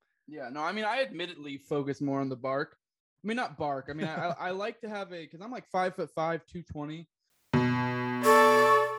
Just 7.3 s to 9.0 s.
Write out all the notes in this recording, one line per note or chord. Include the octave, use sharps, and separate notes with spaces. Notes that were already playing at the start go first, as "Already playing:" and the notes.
B2
A4 D5 C#6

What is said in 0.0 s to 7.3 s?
Yeah, no, I mean, I admittedly focus more on the bark. I mean, not bark. I mean, I, I, I like to have a because I'm like five foot five, two twenty,